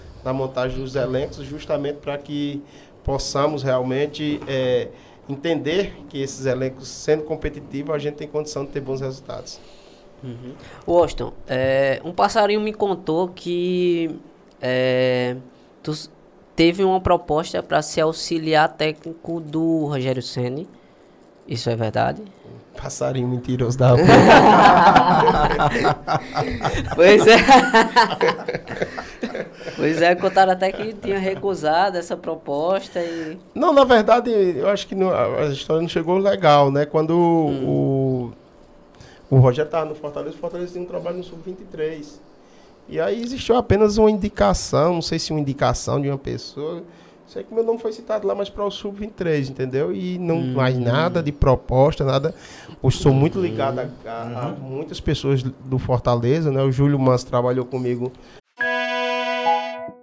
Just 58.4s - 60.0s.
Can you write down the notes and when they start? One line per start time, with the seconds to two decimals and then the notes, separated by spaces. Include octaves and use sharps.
58.61 B3 B4 E5 G#6
59.46 G#5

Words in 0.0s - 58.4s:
na montagem dos elencos, justamente para que possamos realmente é, entender que esses elencos, sendo competitivos, a gente tem condição de ter bons resultados. Uhum. Washington, é, um passarinho me contou que é, tu teve uma proposta para ser auxiliar técnico do Rogério Ceni. Isso é verdade? Passarinho mentiroso da Pois é. pois é, contaram até que tinha recusado essa proposta e... Não, na verdade, eu acho que não, a história não chegou legal, né? Quando hum. o, o Rogério estava no Fortaleza, o Fortaleza tinha um trabalho no Sub-23. E aí existiu apenas uma indicação, não sei se uma indicação de uma pessoa Sei que meu nome foi citado lá, mas para o Sub-23, entendeu? E não uhum. mais nada de proposta, nada. Hoje sou muito ligado a, a, a, uhum. muitas pessoas do Fortaleza, né? O Júlio Mans trabalhou comigo